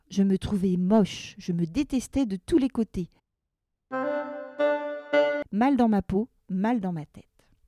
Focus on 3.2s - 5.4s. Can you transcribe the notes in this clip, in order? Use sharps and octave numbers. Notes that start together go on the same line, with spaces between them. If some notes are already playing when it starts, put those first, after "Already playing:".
C4
D4
D4
D4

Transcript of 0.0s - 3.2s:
Je me trouvais moche. Je me détestais de tous les côtés.